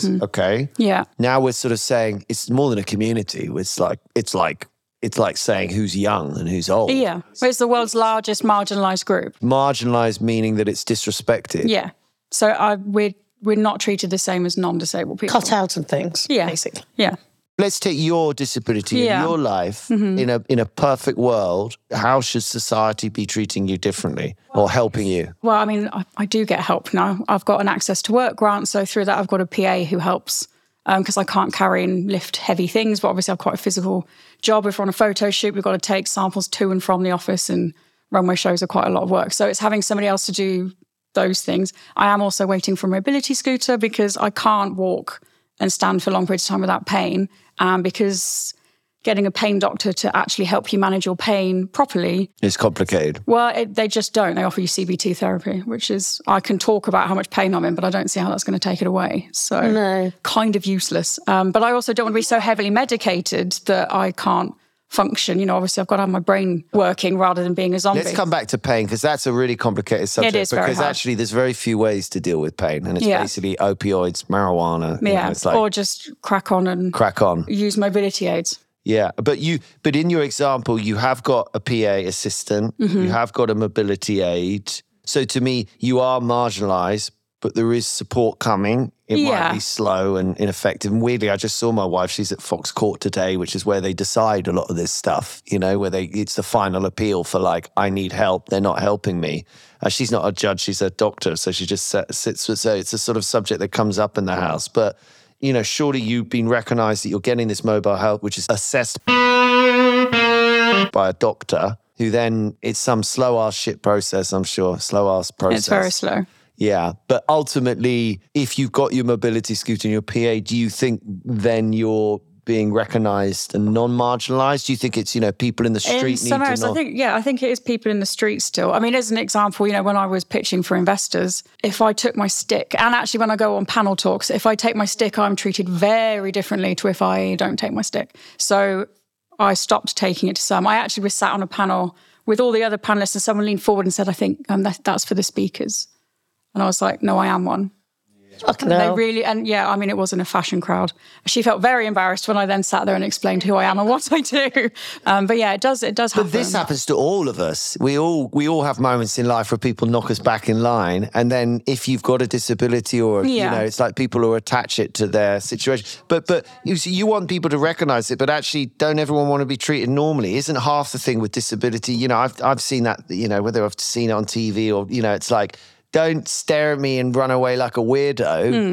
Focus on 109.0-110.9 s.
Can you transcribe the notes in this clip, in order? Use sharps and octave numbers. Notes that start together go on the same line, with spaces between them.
B3
A#3
G3